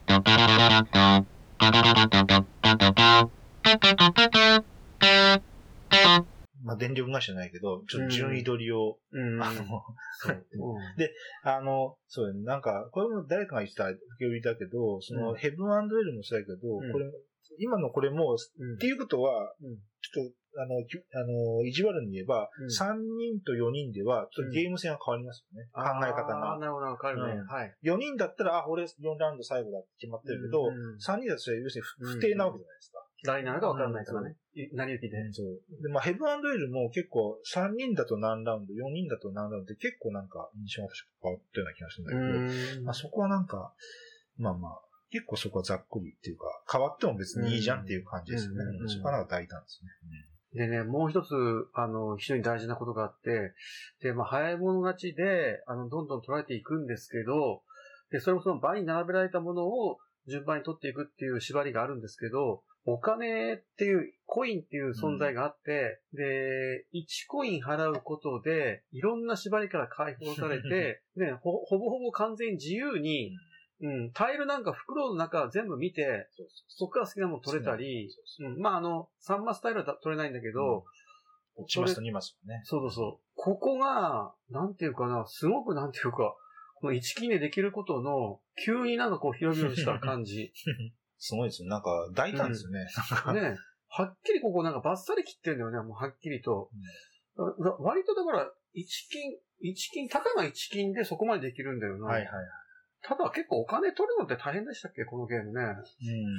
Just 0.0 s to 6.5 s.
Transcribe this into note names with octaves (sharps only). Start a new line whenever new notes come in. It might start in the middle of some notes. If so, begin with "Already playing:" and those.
G2
A2
A#2
A2
A#2
A2
G2
A2
A#2
A#2
A2
G2
G2
A2
G2
A#2
A3
G3
F3
A#3
A3
G3
G3
F3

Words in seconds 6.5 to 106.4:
まあ、電力会社じゃないけど、ちょっと順位取りを、うん。あの、そう。うんあの、そうだね、なんか、これも誰かが言ってた受け売りだけど、その、うん。ヘブンエルもそうだけど、うん。これ、今のこれも、うん。っていうことは、うん。ちょっと、あの、きあの、意地悪に言えば、うん3人と4人では、ちょっとゲーム性が変わりますよね。考え方が。なるほど、わかるね。うんはい。4人だったら、あ、俺4ラウンド最後だって決まってるけど、うん3人だとしたら要するに不不定なわけじゃないですか。誰になるかわからないからね。い成り行きで。そう。で、まあ、ヘブンエルも結構、3人だと何ラウンド、4人だと何ラウンドって結構なんか印象が 変わったような気がするんだけど、うんまあ、そこはなんか、まあまあ、結構そこはざっくりっていうか、変わっても別にいいじゃんっていう感じですよね。うんうんそこか大胆ですね。でね、もう一つ、あの、非常に大事なことがあって、で、まあ、早い者勝ちで、あの、どんどん取られていくんですけど、で、それもその倍に並べられたものを順番に取っていくっていう縛りがあるんですけど、お金っていう、コインっていう存在があって、で、1コイン払うことで、いろんな縛りから解放されて、 ね、ほ、ほぼほぼ完全に自由に、うん、タイルなんか袋の中全部見て、そうそこから好きなもの取れたり、うん、まあ、あの、3マスタイルは取れないんだけど、うん 落ちますと2マスね。そうそうそう。ここが、なんていうかな、すごくなんていうか、この1金でできることの、急になんかこう広々した感じ。すごいですね。なんか大胆ですよね。ね。はっきりここなんかバッサリ切ってるんだよね、もうはっきりと。わ割とだから、1 金、1金、たかが1金でそこまでできるんだよな。はいはい。ただ結構お金取るのって大変でしたっけ？このゲームね。うん。